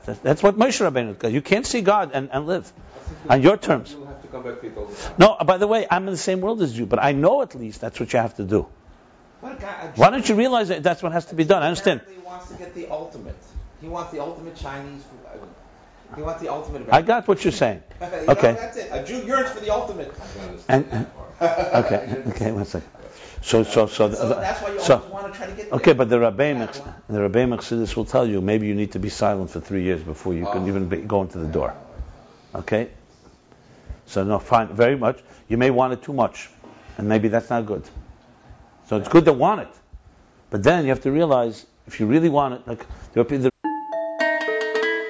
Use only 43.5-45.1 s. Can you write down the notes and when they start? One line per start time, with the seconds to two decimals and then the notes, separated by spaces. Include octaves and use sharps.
43.64 D#4
43.92 E5
44.19 D#4 E5
44.41 D#4
44.48 A4
44.61 D#4
44.74 D#4 A4
44.82 E4